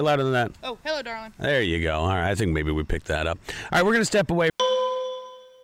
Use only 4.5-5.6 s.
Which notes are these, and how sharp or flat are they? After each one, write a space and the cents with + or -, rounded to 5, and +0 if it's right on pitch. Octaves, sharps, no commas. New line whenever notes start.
C5 -30 B5 +40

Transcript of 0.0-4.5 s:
it louder than that. Oh, hello, darling. There you go. All right, I think maybe we picked that up. All right, we're going to step away